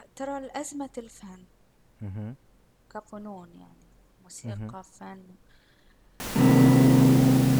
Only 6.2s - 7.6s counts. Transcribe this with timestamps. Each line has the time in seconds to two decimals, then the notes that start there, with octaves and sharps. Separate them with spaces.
6.36 C3 D#3 G3 A#3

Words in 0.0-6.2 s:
ترى الأزمة الفن. كفنون يعني. موسيقى فن.